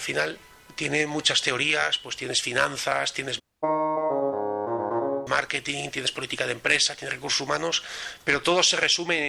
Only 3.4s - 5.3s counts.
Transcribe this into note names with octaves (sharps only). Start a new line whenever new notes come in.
D#3
D#3
C#3
C#3
G#2
A#2
G#2
A#2
C#3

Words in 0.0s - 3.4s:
final tiene muchas teorías, pues tienes finanzas, tienes